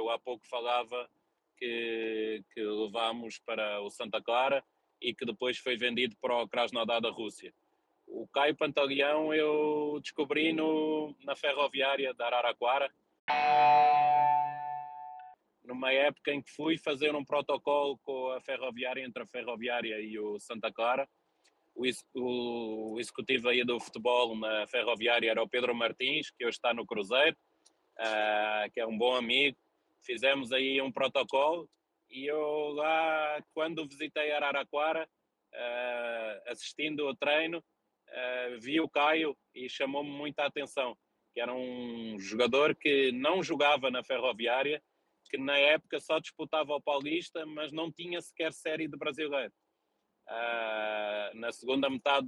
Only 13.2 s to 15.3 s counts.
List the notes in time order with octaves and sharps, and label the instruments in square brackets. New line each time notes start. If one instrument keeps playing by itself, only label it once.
[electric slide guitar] F#5 A5